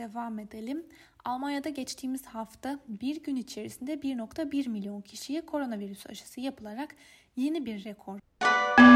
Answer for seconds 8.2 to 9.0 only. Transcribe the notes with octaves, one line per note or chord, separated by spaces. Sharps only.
B4 D5 F#5
B3 B4 D5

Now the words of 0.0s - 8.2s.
devam edelim. Almanya'da geçtiğimiz hafta bir gün içerisinde 1.1 milyon kişiye koronavirüs aşısı yapılarak yeni bir rekor